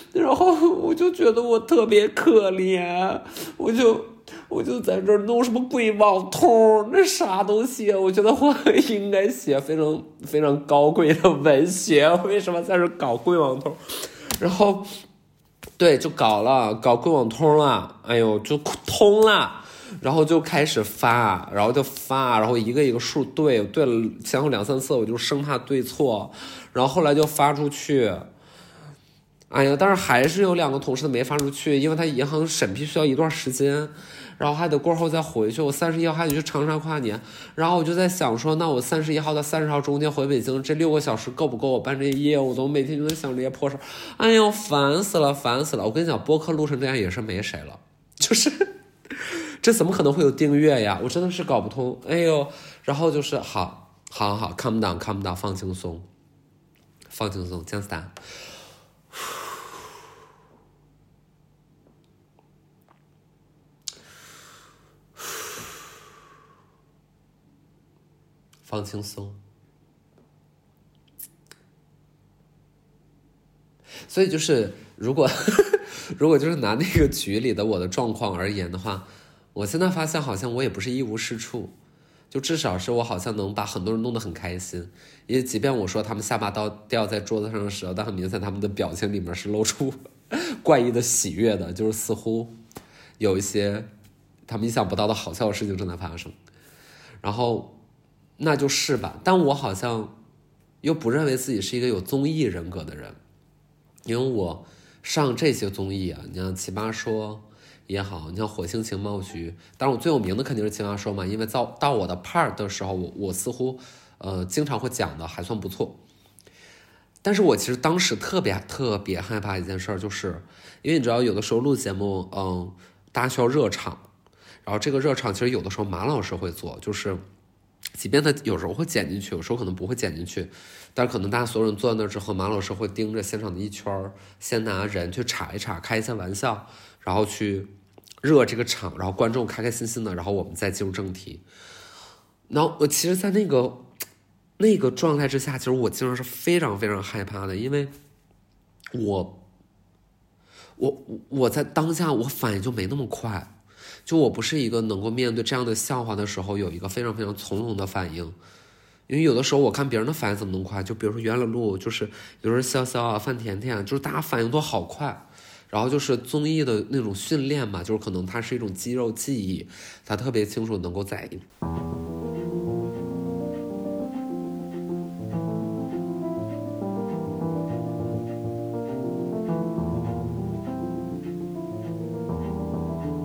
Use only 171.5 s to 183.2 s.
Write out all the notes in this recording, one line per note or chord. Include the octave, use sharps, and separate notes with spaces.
E2
E2
E2
E3
A#3
F3
F3
A#2
A#3
F2
F2
A#3
D4
D4
G3
D4
C4
C4
F3
F3
C4
F3
F3
F3
A2
E3
A3
E3
C4
F3
E4
E4
A2
D4
D4
G3
A#3
E3
G2
E3
D4
A#2
D4
A#2
A#2
D4
A#2
D4
A#3
C3
F3
F3
A3
E3
E3
E2
A#2
A#2
A#2
G3
E4
C4
F3
F3
D3
F3
F3
E4
A2
E3
A#3
A#3
E2
G3
D4
E2
E4
D3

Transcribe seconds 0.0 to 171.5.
然后我就觉得我特别可怜，我就。我就在这弄什么贵网通，那啥东西啊？我觉得我应该写非常非常高贵的文学，为什么在这搞贵网通？然后，对，就搞了，搞贵网通了。哎呦，就通了，然后就开始发，然后就发，然后一个一个数对，对了前后两三次，我就生怕对错，然后后来就发出去。哎呀，但是还是有两个同事没发出去，因为他银行审批需要一段时间，然后还得过后再回去。我三十一号还得去长沙跨年，然后我就在想说，那我三十一号到三十号中间回北京，这六个小时够不够我办这些业务？我每天就在想这些破事儿，哎呦，烦死了，烦死了！我跟你讲，播客录成这样也是没谁了，就是这怎么可能会有订阅呀？我真的是搞不通。哎呦，然后就是好，好，好，calm down，calm down，放轻松，放轻松，姜思达。放轻松，所以就是如果如果就是拿那个局里的我的状况而言的话，我现在发现好像我也不是一无是处，就至少是我好像能把很多人弄得很开心，因为即便我说他们下巴刀掉在桌子上的时候，但很明显他们的表情里面是露出怪异的喜悦的，就是似乎有一些他们意想不到的好笑的事情正在发生，然后。那就是吧，但我好像又不认为自己是一个有综艺人格的人，因为我上这些综艺啊，你像《奇葩说》也好，你像《火星情报局》，当然我最有名的肯定是《奇葩说》嘛，因为到到我的 part 的时候，我我似乎 呃经常会讲的还算不错。但是我其实当时特别特别害怕一件事儿，就是因为你知道，有的时候录节目，嗯，大家需要热场，然后这个热场其实有的时候马老师会做，就是。即便他有时候会剪进去，有时候可能不会剪进去，但是可能大家所有人坐在那儿之后，马老师会盯着现场的一圈儿先拿人去查一查，开一下玩笑，然后去热这个场，然后观众开开心心的，然后我们再进入正题。然后我其实，在那个那个状态之下，其实我经常是非常非常害怕的，因为我我我在当下我反应就没那么快。就我不是一个能够面对这样的笑话的时候有一个非常非常从容的反应，因为有的时候我看别人的反应怎么那么快，就比如说袁乐璐，就是有时候潇潇啊、范甜甜，就是大家反应都好快，然后就是综艺的那种训练嘛，就是可能它是一种肌肉记忆，他特别清楚能够在